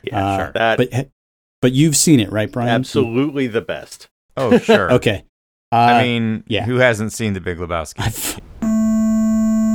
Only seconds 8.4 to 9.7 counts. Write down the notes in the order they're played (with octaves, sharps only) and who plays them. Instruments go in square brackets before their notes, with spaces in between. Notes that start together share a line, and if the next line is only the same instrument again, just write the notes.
[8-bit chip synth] A3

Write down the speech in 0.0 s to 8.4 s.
Yeah, Uh, sure. That but but you've seen it, right, Brian? absolutely the best. Oh, sure. Okay. Uh, I mean, yeah. who hasn't seen The Big Lebowski? I,